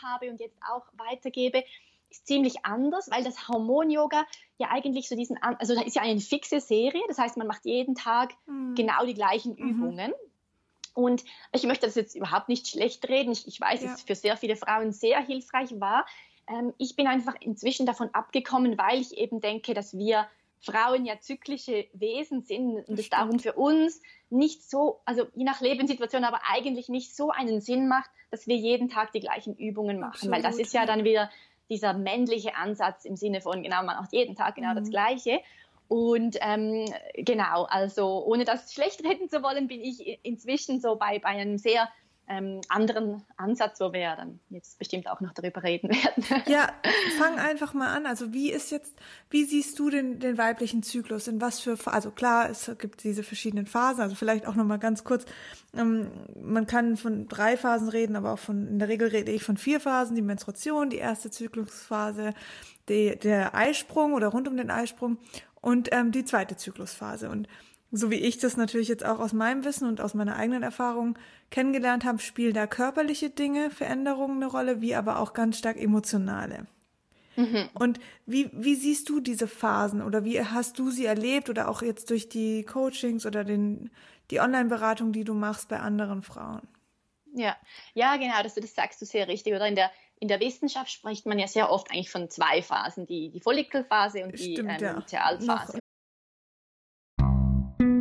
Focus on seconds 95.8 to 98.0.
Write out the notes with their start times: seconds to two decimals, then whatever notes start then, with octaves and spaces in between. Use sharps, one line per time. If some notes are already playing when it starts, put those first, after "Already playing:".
97.19 C2
97.80 B3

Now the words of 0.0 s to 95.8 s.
habe und jetzt auch weitergebe, ist ziemlich anders, weil das Hormon-Yoga ja eigentlich so diesen, also da ist ja eine fixe Serie, das heißt, man macht jeden Tag mm. genau die gleichen mhm. Übungen. Und ich möchte das jetzt überhaupt nicht schlecht reden. Ich, ich weiß, ja. es für sehr viele Frauen sehr hilfreich war. Ähm, ich bin einfach inzwischen davon abgekommen, weil ich eben denke, dass wir Frauen ja zyklische Wesen sind und es darum für uns nicht so, also je nach Lebenssituation, aber eigentlich nicht so einen Sinn macht, dass wir jeden Tag die gleichen Übungen machen, Absolut. weil das ist ja dann wieder dieser männliche Ansatz im Sinne von, genau, man macht jeden Tag genau mhm. das Gleiche. Und ähm, genau, also ohne das schlecht reden zu wollen, bin ich inzwischen so bei, bei einem sehr ähm, anderen Ansatz, wo wir dann jetzt bestimmt auch noch darüber reden werden. Ja, fang einfach mal an. Also wie ist jetzt, wie siehst du den, den weiblichen Zyklus? In was für, also klar, es gibt diese verschiedenen Phasen. Also vielleicht auch noch mal ganz kurz. Ähm, man kann von drei Phasen reden, aber auch von, in der Regel rede ich von vier Phasen. Die Menstruation, die erste Zyklusphase, die, der Eisprung oder rund um den Eisprung und ähm, die zweite Zyklusphase. Und so wie ich das natürlich jetzt auch aus meinem Wissen und aus meiner eigenen Erfahrung kennengelernt habe, spielen da körperliche Dinge, Veränderungen eine Rolle, wie aber auch ganz stark emotionale. Mhm. Und wie, wie siehst du diese Phasen oder wie hast du sie erlebt oder auch jetzt durch die Coachings oder den, die Online-Beratung, die du machst bei anderen Frauen? Ja, ja, genau, dass du das sagst du sehr richtig. Oder in der, in der Wissenschaft spricht man ja sehr oft eigentlich von zwei Phasen, die, die Follikelphase und Stimmt, die ähm, ja. Lutealphase.